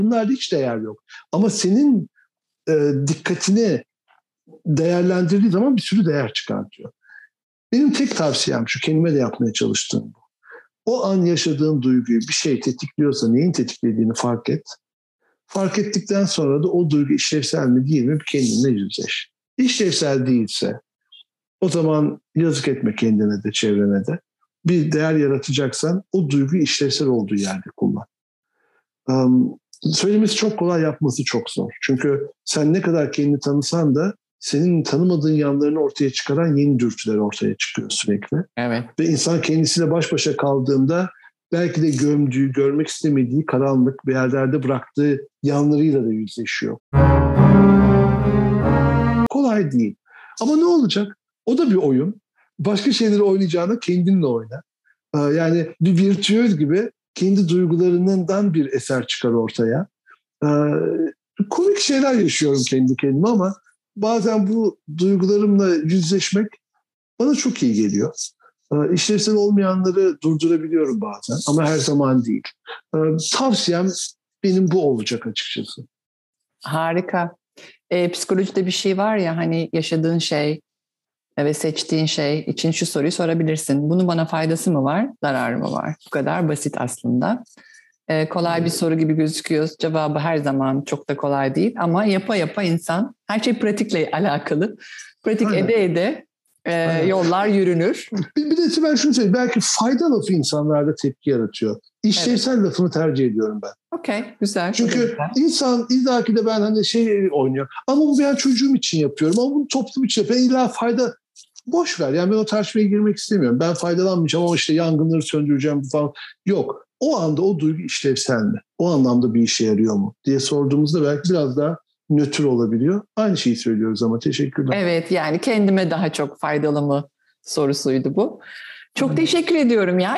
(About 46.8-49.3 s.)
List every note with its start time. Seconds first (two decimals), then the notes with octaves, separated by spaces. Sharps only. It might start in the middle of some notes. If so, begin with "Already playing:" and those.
46.94 D#2 C#3
47.35 D#2 C#3 G3
47.78 D2 C3
48.20 C2 C3 G#3
48.61 D#2 C#3 A#3